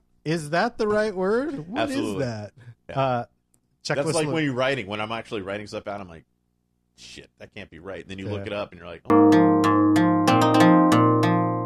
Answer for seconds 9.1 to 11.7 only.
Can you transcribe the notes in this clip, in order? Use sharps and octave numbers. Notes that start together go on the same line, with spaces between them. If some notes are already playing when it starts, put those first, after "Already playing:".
Already playing: G#2 A#3
F3
G#2
F3
A#2 C4
D#4
C4
F3
A#2
F3